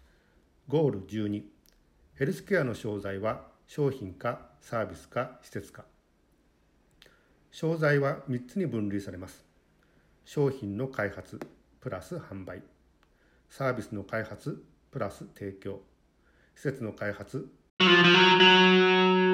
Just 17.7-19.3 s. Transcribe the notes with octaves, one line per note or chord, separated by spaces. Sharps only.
F#3
F3
F3
F#3
F#3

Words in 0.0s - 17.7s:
ゴール12 ヘルスケアの商材は商品かサービスか施設か。商材は3つに分類されます。商品の開発プラス販売。サービスの開発プラス提供。施設の開発